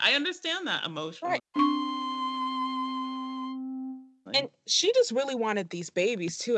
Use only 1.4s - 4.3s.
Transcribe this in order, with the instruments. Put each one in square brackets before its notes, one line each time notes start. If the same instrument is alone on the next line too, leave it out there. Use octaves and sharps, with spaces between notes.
[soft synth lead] C4 [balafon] D4 C#6 [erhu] C6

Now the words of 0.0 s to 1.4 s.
I understand that emotionally.